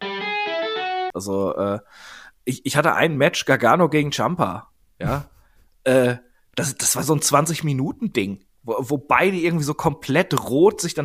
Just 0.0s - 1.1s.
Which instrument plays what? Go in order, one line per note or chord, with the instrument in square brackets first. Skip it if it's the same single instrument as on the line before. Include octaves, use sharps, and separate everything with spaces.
[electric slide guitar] G3
G#4
E4
A4
F#4